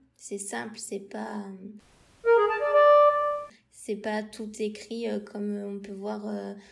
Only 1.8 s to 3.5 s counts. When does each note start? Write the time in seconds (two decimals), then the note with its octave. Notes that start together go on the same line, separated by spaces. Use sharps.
2.26 A#4
2.38 G#4
2.50 A5
2.61 D5
2.73 D5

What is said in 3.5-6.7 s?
c'est pas tout écrit euh, comme on peut voir euh,